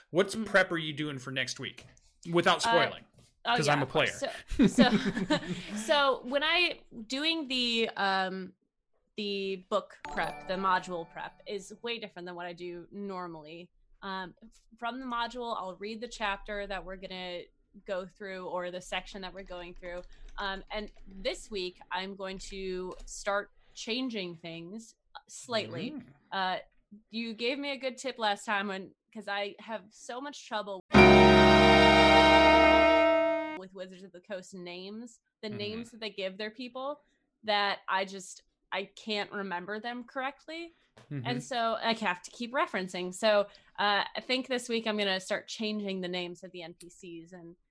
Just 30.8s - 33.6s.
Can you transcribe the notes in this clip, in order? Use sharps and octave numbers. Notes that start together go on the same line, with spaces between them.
C#2 F#3 D#4 A#4 E5 G5 D7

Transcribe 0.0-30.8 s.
What's mm. prep are you doing for next week without uh, spoiling? because uh, oh, yeah, I'm a player. So, so, so, when I doing the um the book prep, the module prep, is way different than what I do normally. Um, from the module, I'll read the chapter that we're gonna go through or the section that we're going through. Um, and this week, I'm going to start changing things slightly. Mm. Uh, you gave me a good tip last time when because I have so much trouble